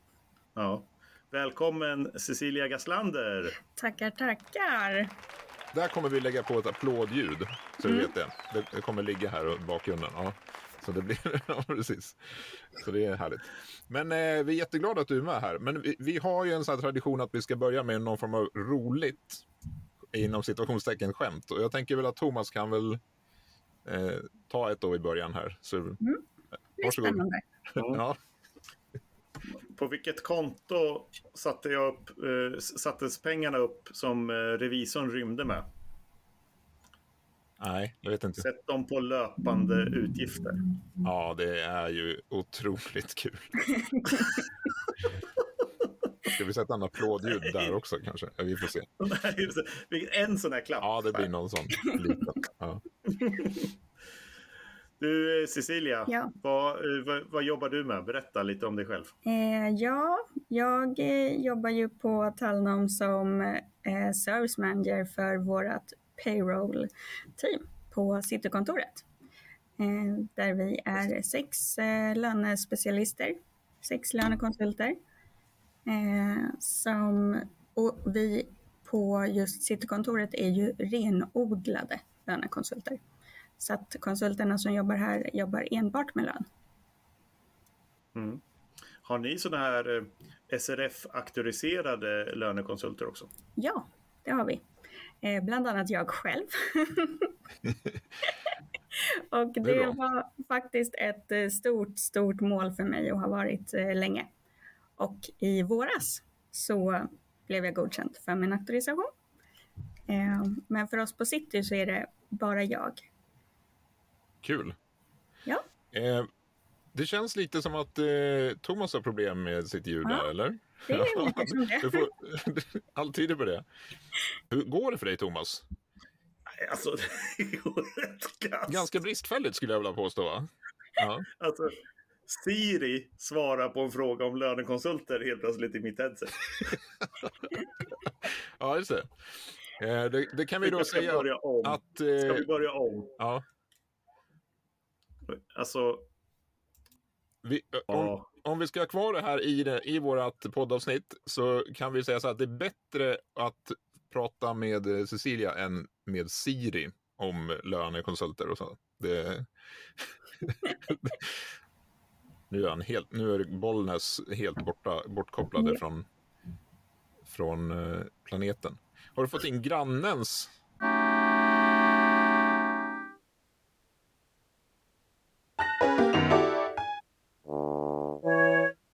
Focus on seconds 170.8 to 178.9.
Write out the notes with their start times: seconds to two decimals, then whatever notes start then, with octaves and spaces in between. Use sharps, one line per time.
170.82 F#3 A3 C#4 D#4 G4
175.59 A5 F#6 A#6
175.81 C#4 G#4 B4
175.98 A#3 G4
176.13 F#2 D#3 B3 F7
176.30 E4 F#4 G4 A4 D5 D6
176.77 G#5
177.47 D2
178.24 E3 C#5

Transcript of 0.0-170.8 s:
Ja. Välkommen Cecilia Gaslander. Tackar, tackar. Där kommer vi lägga på ett applådljud. Så mm. du vet det. Det kommer ligga här i bakgrunden. Ja. Så det blir, ja precis. Så det är härligt. Men eh, vi är jätteglada att du är med här. Men vi, vi har ju en sån här tradition att vi ska börja med någon form av roligt inom situationstecken skämt. Och jag tänker väl att Thomas kan väl eh, ta ett då i början här. Så, mm. Det är spännande. ja. På vilket konto satte jag upp, eh, sattes pengarna upp som eh, revisorn rymde med? Nej, jag vet inte. Sätt dem på löpande utgifter. Ja, det är ju otroligt kul. Ska vi sätta en applådljud där också kanske? Ja, vi får se. en sån här klapp. Ja, det blir någon sån liten. Ja. Du Cecilia, ja. vad, vad, vad, jobbar du med? Berätta lite om dig själv. Eh, ja, jag eh, jobbar ju på Talnom som eh, service manager för vårt payroll-team på Citykontoret. Eh, där vi är sex eh, lönespecialister, sex lönekonsulter. Eh, som, och vi på just Citykontoret är ju renodlade lönekonsulter. Så att konsulterna som jobbar här jobbar enbart med lön. Mm. Har ni sådana här SRF-auktoriserade lönekonsulter också? Ja, det har vi. Eh, bland annat jag själv. och det, det var faktiskt ett eh, stort, stort mål för mig och har varit eh, länge. Och i våras så blev jag godkänd för min auktorisation. Eh, men för oss på City så är det bara jag Kul. Ja. Eh, det känns lite som att eh, Thomas har problem med sitt ljud ja, där, eller? Det är lite som det. Du får, allt tyder på det. Hur går det för dig, Thomas? Alltså, det går rätt Ganska bristfälligt skulle jag vilja påstå. Va? Ja. Alltså, Siri svarar på en fråga om lönekonsulter helt plötsligt i mitt headset. ja, just det. Eh, det, det, kan vi då säga att... Eh, Ska vi börja om? Ja. Alltså... Vi, om, om, vi ska ha kvar det här i, det, i vårt poddavsnitt så kan vi säga så att det är bättre att prata med Cecilia än med Siri om lönekonsulter och så. Det... nu, är han helt, nu är Bollnäs helt borta, bortkopplade mm. från, från uh, planeten. Har du fått in grannens